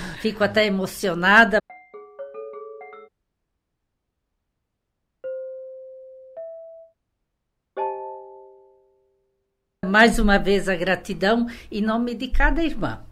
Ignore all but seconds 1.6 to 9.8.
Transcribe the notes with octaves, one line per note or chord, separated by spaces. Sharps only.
F#5
G#4
C#5
A4
G#4
F#5
E6
C5
E5
G4 C5 D#5 G#5 A5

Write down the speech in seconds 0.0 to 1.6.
Fico até emocionada.